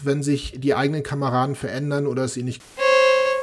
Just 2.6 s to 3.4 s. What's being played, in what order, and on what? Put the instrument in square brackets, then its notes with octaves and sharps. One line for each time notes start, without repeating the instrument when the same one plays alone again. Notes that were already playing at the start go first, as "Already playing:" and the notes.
[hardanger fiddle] C5 C#5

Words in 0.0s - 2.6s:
wenn sich die eigenen Kameraden verändern oder es ihnen nicht